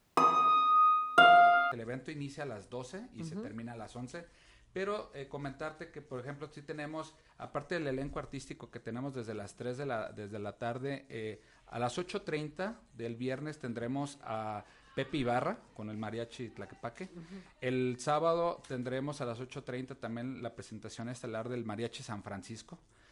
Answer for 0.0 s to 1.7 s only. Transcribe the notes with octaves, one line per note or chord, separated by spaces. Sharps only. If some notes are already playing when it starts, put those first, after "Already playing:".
D#6
F5